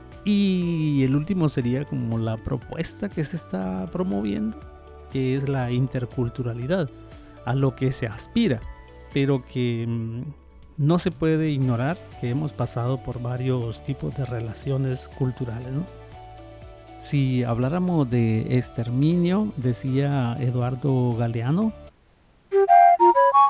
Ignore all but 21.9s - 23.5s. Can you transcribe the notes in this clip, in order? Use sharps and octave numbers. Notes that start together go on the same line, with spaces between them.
G4
F5 G5
F4 A#5
C#5 B5
G#5 C#6